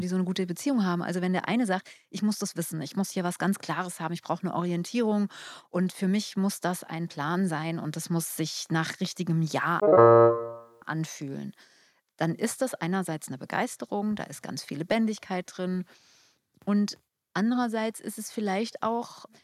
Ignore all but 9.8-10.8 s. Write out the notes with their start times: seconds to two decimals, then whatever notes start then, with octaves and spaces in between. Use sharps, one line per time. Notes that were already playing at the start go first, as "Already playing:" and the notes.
9.82 G#3
9.87 D#3
9.92 F#3
9.97 A#2